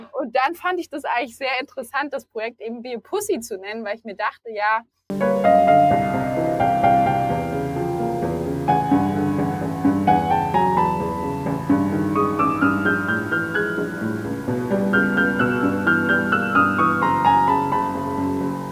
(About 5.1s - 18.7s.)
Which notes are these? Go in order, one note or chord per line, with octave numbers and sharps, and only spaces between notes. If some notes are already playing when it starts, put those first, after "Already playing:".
Already playing: D3 G3
A#3 B4 C#5
F#2 D#5 F5
D3 D#5 F5
C2
C3
E3
C2 F5 G5
C2 F5 G5
C3 F5 G5
E2
C#3
F3
A#3
E2
C#3
A1 F#5 G#5
G2
D3
A1
A1
G2
E2 F#5 G#5
C#3 G5 A5
F#3 G#5 A#5
E2 A5 B5
E2
C#3
A1
G2
D#3
G#3 C#6 D#6
A1 D6 E6
G2 D#6 F6
A#1 F6 G6
A2 F6 G6
E3 F6 G6
G#3 F#6 G#6
A#1
A2
C#2
B2
G3
C#2 F6 G6
C#2 F6 G6
B2 E6 F#6
G2
E3 F6 G6
G3 F6 G6
A#3 E6 F#6
G2 D#6 F6
E3 C#6 D#6
F#1 A#5 C6
F#2 G#5 A#5
C#3 A5 B5
F#1 A5 B5
F#1
F#2
F#1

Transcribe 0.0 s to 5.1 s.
Ähm, und dann fand ich das eigentlich sehr interessant, das Projekt eben wie Pussy zu nennen, weil ich mir dachte, ja,